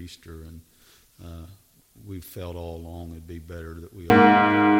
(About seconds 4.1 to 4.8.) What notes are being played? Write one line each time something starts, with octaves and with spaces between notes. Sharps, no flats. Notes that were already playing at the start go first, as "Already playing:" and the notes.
Already playing: G#2 A#3